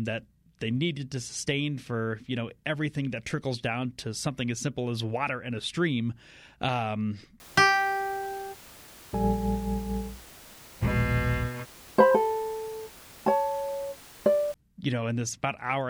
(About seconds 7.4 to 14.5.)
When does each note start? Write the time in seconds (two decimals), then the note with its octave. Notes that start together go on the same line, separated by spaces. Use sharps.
7.57 G4
9.13 A#1 G3 A4 G#5
10.82 D#1 A#1 B2 G#3
11.98 C5 B5
12.14 A4
13.26 C#5 A5
14.26 D5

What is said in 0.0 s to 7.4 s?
that they needed to sustain for you know everything that trickles down to something as simple as water in a stream. Um,